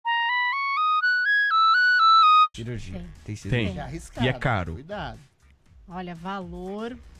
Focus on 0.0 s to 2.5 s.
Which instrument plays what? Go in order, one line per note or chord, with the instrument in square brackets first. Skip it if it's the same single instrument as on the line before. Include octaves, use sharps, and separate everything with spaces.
[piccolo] A#5
B5
C#6
D#6
F#6
G#6
E6
F#6
E6
D#6